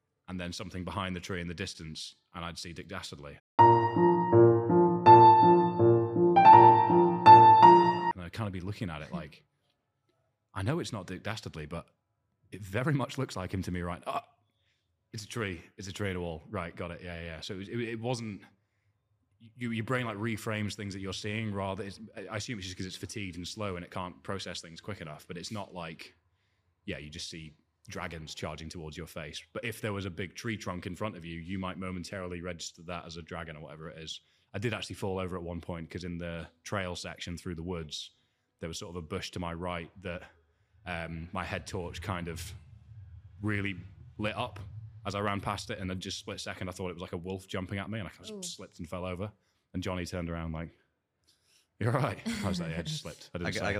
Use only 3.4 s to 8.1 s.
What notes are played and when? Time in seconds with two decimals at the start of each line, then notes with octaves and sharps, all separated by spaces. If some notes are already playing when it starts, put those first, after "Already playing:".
3.59 A#2 A#5
3.96 F3
4.32 A#2
4.69 F3
5.06 A#2 A5
5.43 F3
5.79 A#2
6.16 F3
6.36 G5
6.45 A5
6.53 A#2 A#5
6.90 F3
7.26 A#2 A5
7.63 F3 A#5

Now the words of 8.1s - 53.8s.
And I'd kind of be looking at it like, I know it's not Dick Dastardly, but it very much looks like him to me, right? Oh, it's a tree. It's a tree and a wall. Right, got it. Yeah, yeah. So it, was- it, it wasn't. You, your brain like reframes things that you're seeing rather. It's, I assume it's just because it's fatigued and slow and it can't process things quick enough. But it's not like, yeah, you just see dragons charging towards your face. But if there was a big tree trunk in front of you, you might momentarily register that as a dragon or whatever it is. I did actually fall over at one point because in the trail section through the woods, there was sort of a bush to my right that um, my head torch kind of really lit up as I ran past it. And then just split second, I thought it was like a wolf jumping at me, and I kind of slipped and fell over. And Johnny turned around like, "You're right." I was like, "Yeah, I just slipped." I didn't I get, I get